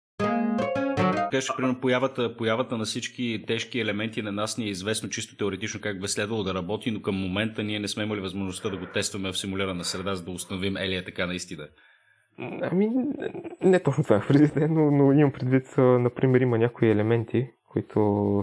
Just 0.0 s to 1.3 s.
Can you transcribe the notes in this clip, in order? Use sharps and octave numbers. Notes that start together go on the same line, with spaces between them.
G#3 A#3
C5 C#5
C#4
D3 F#3 A#4
D#4 F5